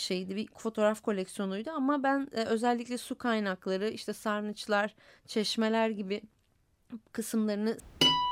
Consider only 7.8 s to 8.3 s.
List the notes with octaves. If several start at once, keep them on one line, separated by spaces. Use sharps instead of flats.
B5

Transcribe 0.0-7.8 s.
şeydi bir fotoğraf koleksiyonuydu ama ben e, özellikle su kaynakları işte sarnıçlar çeşmeler gibi kısımlarını